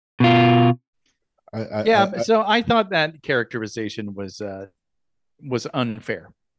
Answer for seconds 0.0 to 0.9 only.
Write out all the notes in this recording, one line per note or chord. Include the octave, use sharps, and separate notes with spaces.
B2 F4